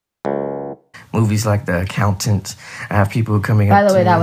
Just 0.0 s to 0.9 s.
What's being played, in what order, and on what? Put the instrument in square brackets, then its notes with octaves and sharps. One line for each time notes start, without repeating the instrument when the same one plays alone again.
[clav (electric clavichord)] C#2 F#2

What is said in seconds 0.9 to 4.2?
movies like The Accountant. I have people coming By up By the way, that me.